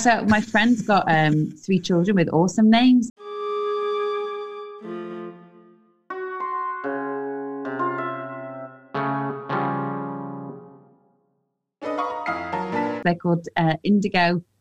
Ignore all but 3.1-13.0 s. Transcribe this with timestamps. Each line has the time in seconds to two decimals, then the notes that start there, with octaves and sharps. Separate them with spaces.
3.23 G#4 D6
4.81 F3 A3
6.10 F#4
6.40 C6
6.84 C#3
7.65 C3
7.79 F4
7.98 E5
8.94 C#3 A3
9.49 C#3 F3 G3
11.82 C#4 D4 A4 B4 D#5
11.98 B4 F5 A#5 B5 C#6 D#6
12.10 A#5
12.26 F2 E4 F5 D#6 F6 C7
12.52 F#3 F4 F#4 A#4 C#5 A5
12.72 A#2 D4 A#4 B4 A5 B6